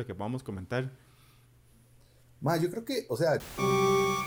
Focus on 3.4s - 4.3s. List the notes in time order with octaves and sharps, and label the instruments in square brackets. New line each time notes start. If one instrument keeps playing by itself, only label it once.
[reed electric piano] C3 F#3 G3 [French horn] G4 [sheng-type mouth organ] C#6 D6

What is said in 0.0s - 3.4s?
que podamos comentar. Ma, yo creo que, o sea,